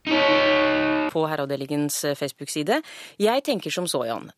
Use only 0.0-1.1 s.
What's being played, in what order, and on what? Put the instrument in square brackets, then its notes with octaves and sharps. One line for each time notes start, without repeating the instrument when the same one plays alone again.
[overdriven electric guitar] D#4 C#5